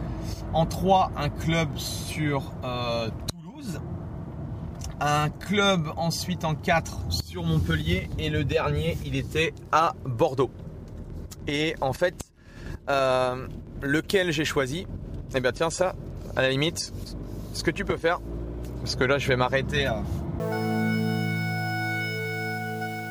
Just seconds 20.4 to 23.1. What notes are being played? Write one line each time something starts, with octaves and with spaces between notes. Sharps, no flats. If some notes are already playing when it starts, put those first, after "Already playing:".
Already playing: A2 E3 A3
F#5
F#5